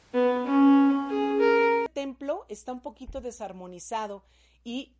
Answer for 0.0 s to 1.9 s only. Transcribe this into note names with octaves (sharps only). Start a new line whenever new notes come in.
B3
C#4
G#4
A#4